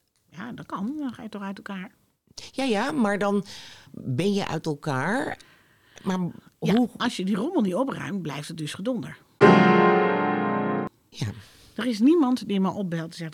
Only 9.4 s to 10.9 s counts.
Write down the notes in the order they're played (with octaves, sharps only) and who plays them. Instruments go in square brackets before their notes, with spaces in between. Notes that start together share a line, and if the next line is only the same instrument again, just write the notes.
[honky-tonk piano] A#2 D3 F3 F#3 G#3 C4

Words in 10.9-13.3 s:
ja, Er is niemand die me opbelt en zegt...